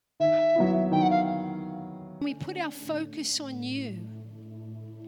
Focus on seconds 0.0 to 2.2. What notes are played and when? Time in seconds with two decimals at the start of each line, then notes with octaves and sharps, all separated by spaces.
0.20 D#3 E5
0.56 F#3 B3 E4
0.91 D#3 G5
1.02 F#5
1.11 F5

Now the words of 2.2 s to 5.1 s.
we put our focus on you,